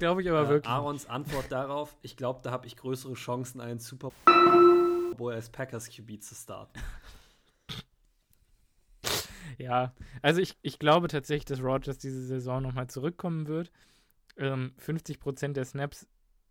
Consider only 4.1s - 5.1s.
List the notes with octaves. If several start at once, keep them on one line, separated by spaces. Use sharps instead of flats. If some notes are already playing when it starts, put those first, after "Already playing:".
F4 E6
F4